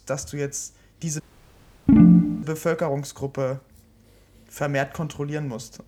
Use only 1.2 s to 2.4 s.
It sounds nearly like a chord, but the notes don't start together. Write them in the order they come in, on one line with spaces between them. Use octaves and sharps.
C#4 A3 D4 F3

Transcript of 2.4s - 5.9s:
Bevölkerungsgruppe vermehrt kontrollieren musst.